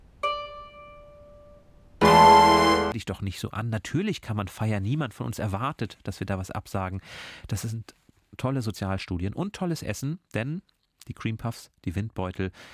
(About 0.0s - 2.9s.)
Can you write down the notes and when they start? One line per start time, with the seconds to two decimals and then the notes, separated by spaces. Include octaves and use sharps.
0.23 D5
2.01 E2 E3 G#3 A3 F4 A5 B5 C6